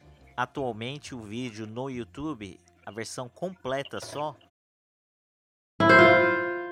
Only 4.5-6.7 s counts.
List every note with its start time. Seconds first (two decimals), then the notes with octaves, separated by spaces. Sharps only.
5.80 E4
5.89 C5
5.99 F4